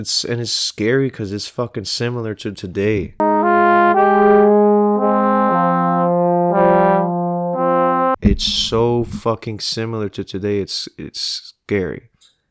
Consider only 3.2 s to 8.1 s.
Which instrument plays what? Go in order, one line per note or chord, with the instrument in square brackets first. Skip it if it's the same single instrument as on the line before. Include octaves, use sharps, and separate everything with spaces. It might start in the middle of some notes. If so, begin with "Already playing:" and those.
Already playing: [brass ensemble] G#3 [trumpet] D#4
[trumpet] F4
[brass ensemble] G#3 [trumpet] G4
[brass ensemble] G#3 [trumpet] C4
[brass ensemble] F3
[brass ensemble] F3 [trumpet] G3
[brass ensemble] F3 [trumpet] C4